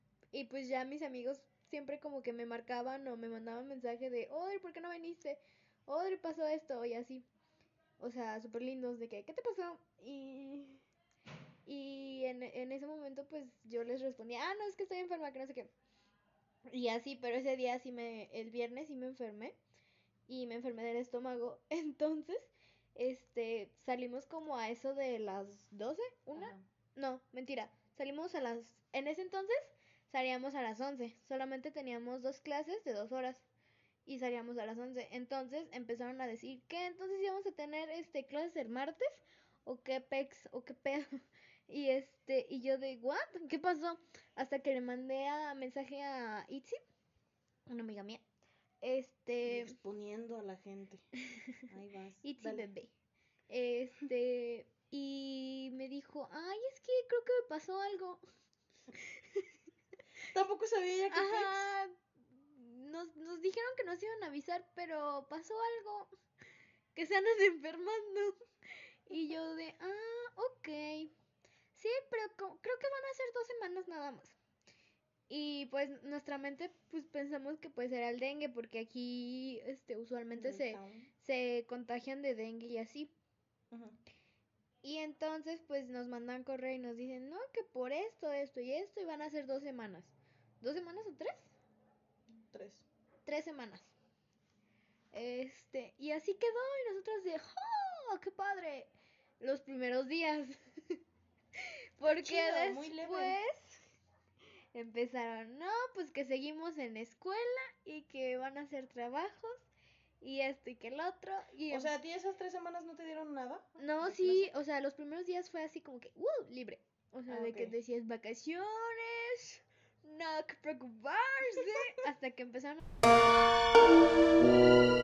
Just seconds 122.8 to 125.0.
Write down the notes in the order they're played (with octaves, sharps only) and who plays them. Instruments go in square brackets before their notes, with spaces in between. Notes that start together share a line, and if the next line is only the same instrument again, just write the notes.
[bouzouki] A#3 [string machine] C#6 F#6 A6
[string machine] E4 D5 [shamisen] A#4
[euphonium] B2 [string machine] B5 F6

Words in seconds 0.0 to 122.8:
Y pues ya mis amigos siempre como que me marcaban o me mandaban mensaje de, Odri, ¿por qué no viniste? Odri, pasó esto y así. O sea, súper lindos de que, ¿qué te pasó? Y, y en, en ese momento pues yo les respondía, ah, no, es que estoy enferma, que no sé qué. Y así, pero ese día sí me, el viernes sí me enfermé y me enfermé del estómago. Entonces, este, salimos como a eso de las 12, una, Ajá. no, mentira. Salimos a las... En ese entonces salíamos a las 11. Solamente teníamos dos clases de dos horas. Y salíamos a las 11. Entonces empezaron a decir que entonces íbamos a tener este clases el martes. O qué pex, o qué pedo. Y este, y yo de, ¿what? ¿Qué pasó? Hasta que le mandé a mensaje a Itzy, una amiga mía. Este, exponiendo a la gente. Ahí vas. Dale. bebé. Este, y me dijo, ay, es que creo que me pasó algo. Tampoco sabía ya Ajá, nos, nos dijeron que nos iban a avisar, pero pasó algo. Que se andan enfermando. Y yo de, ah, ok. Sí, pero creo que van a ser dos semanas nada más. Y pues nuestra mente, pues pensamos que pues era el dengue, porque aquí, este, usualmente se, se contagian de dengue y así. Y entonces pues nos mandan correo y nos dicen, no, que por esto, esto y esto, y van a ser dos semanas. ¿Dos semanas o tres? Tres. Tres semanas. Este, y así quedó, y nosotros de, ¡oh, qué padre! Los primeros días. Porque Chido, después, empezaron, no, pues que seguimos en escuela y que van a hacer trabajos y esto y que el otro. Y O em- sea, ¿a ti esas tres semanas no te dieron nada? no, sí, clase? o sea, los primeros días fue así como que, ¡uh! libre. O sea, Ah, de que decías vacaciones, no que preocuparse, hasta que empezaron